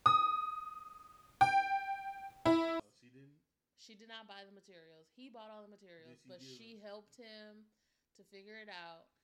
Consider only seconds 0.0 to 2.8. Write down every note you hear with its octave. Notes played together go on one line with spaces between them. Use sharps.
D#6
G5
E4